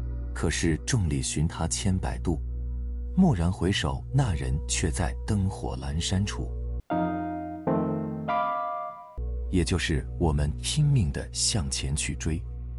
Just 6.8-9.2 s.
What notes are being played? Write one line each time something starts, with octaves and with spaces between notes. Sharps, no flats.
F2 D#4 F5
F2 D#3 A3 C4
D#5 F5 B5 D6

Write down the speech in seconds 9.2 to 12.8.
也就是我们拼命的向前去追，